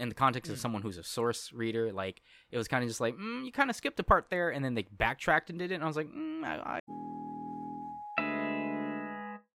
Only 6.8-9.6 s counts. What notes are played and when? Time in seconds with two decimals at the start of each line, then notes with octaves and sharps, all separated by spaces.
6.88 E1 G#5
8.18 D2 G#3 B4 E5